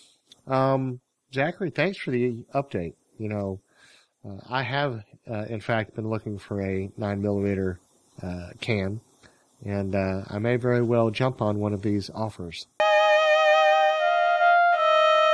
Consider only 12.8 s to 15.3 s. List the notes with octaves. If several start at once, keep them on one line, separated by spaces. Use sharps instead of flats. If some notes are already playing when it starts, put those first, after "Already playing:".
Already playing: D#5 G#5
G5
F5
F5
D#5 E5